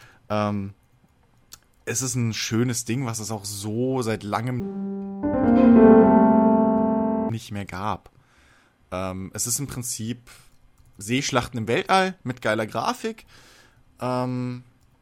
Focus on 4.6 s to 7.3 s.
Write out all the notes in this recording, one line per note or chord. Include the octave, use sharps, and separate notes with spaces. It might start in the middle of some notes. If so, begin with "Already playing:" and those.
Already playing: G3
D4
C4
A#3
C4
A#3
A3
G3
A3